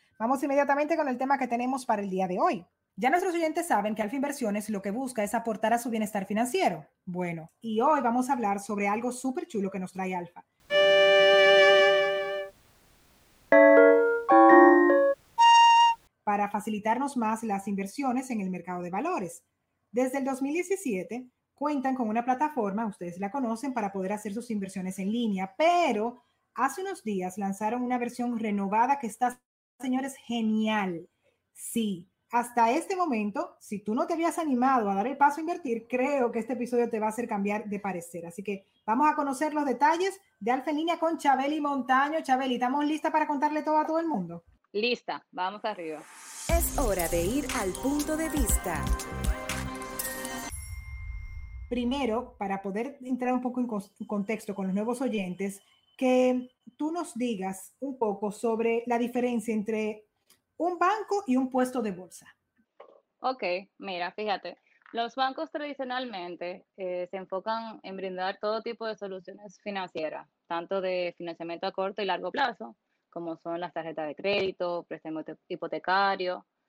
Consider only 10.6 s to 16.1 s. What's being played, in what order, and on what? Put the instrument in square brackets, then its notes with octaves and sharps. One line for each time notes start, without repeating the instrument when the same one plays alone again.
[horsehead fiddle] G4 D5
[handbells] D4 C#5 E5 G#6 B6
A#4
E4 C#5 G5 C#6
D4 F4 A#6
C#5
[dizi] A#5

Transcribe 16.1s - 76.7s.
para facilitarnos más las inversiones en el mercado de valores. Desde el 2017 cuentan con una plataforma, ustedes la conocen, para poder hacer sus inversiones en línea, pero hace unos días lanzaron una versión renovada que está, señores, genial. Sí, hasta este momento, si tú no te habías animado a dar el paso a invertir, creo que este episodio te va a hacer cambiar de parecer. Así que vamos a conocer los detalles de Alfa en línea con Chabeli Montaño. Chabeli, ¿estamos listas para contarle todo a todo el mundo? Lista, vamos arriba. Es hora de ir al punto de vista. Primero, para poder entrar un poco en contexto con los nuevos oyentes, que tú nos digas un poco sobre la diferencia entre un banco y un puesto de bolsa. Ok, mira, fíjate, los bancos tradicionalmente eh, se enfocan en brindar todo tipo de soluciones financieras, tanto de financiamiento a corto y largo plazo, como son las tarjetas de crédito, préstamo hipotecario,